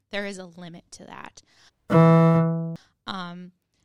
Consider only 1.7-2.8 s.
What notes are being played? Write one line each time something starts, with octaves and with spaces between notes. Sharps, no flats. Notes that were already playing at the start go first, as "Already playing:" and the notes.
E3